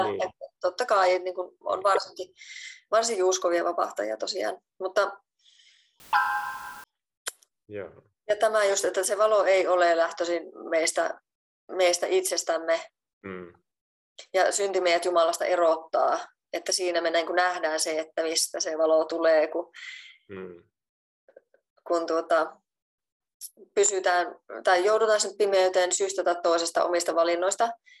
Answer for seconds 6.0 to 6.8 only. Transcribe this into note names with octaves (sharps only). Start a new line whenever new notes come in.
G#5 B5 C6 E6 F6 G6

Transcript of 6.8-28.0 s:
Joo. ja tämä just, että se valo ei ole lähtöisin meistä, meistä itsestämme, mm. ja synti meidät Jumalasta erottaa, että siinä me niin kuin nähdään se, että mistä se valo tulee, kun, mm. kun tuota, pysytään tai joudutaan sen pimeyteen syystä tai toisesta omista valinnoista,